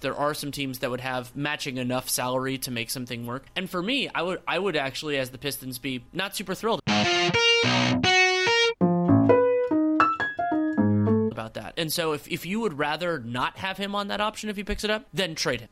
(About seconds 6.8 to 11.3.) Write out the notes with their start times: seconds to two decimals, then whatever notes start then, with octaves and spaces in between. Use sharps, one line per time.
6.88 G#2
7.04 F3
7.35 A#4
7.64 B1
8.04 F#4
8.47 A#4
8.81 F3
9.08 A1
9.29 B4
9.71 D#4
10.00 E6
10.20 G#6
10.39 F5
10.51 D#4
10.78 G#2
11.07 A3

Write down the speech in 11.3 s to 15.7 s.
about that. And so if, if you would rather not have him on that option if he picks it up, then trade him.